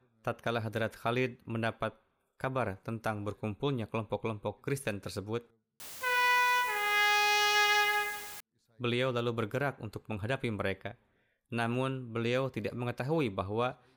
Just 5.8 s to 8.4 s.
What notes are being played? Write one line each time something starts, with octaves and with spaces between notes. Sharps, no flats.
B4
G#4